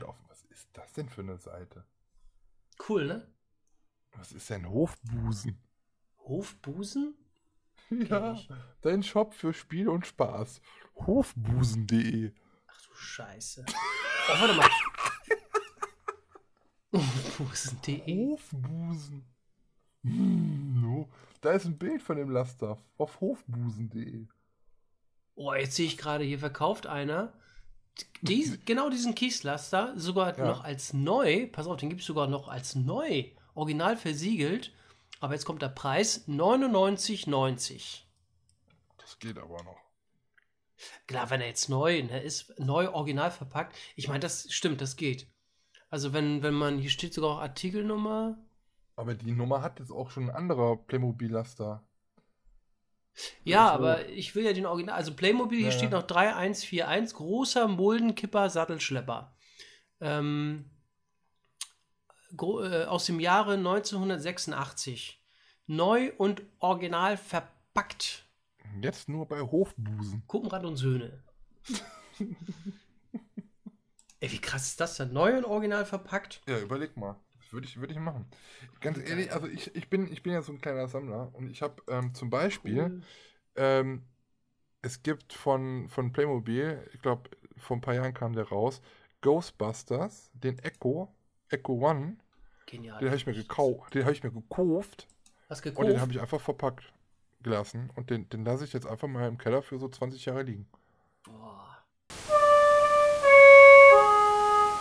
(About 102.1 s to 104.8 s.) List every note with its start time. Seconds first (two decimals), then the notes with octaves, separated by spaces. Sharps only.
102.31 D5
102.81 D5
103.24 C#5
103.92 G#4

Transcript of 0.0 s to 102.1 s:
auf. Was ist das denn für eine Seite? Cool, ne? Was ist denn Hofbusen? Hofbusen? Ja, dein Shop für Spiel und Spaß. Hofbusen.de. Ach du Scheiße. Oh, warte mal. Hofbusen.de. Hofbusen. Hm, no. Da ist ein Bild von dem Laster auf hofbusen.de. Oh, jetzt sehe ich gerade, hier verkauft einer dies, genau diesen Kieslaster sogar Ja. noch als neu. Pass auf, den gibt es sogar noch als neu. Original versiegelt. Aber jetzt kommt der Preis 99,90. Das geht aber noch. Klar, wenn er jetzt neu ne, ist, neu original verpackt. Ich meine, das stimmt, das geht. Also wenn, wenn man, hier steht sogar auch Artikelnummer. Aber die Nummer hat jetzt auch schon ein anderer Playmobil-Laster. Ja, so. aber ich will ja den Original. Also Playmobil, hier Ja, steht noch 3141, großer Muldenkipper Sattelschlepper. Ähm, äh, aus dem Jahre 1986. Neu und original verpackt. Jetzt nur bei Hofbusen. Kuppenrad und Söhne. Ey, wie krass ist das denn? Neu und original verpackt? Ja, überleg mal. Das würde ich, würde ich machen. Ganz ehrlich, also ich, ich, bin, ich bin ja so ein kleiner Sammler und ich habe ähm, zum Beispiel, ähm, es gibt von, von Playmobil, ich glaube, vor ein paar Jahren kam der raus, Ghostbusters, den Echo, Echo One, Genial. den habe ich mir gekauft, den habe ich mir gekauft Was und gekauft? den habe ich einfach verpackt gelassen und den, den lasse ich jetzt einfach mal im Keller für so 20 Jahre liegen. Boah.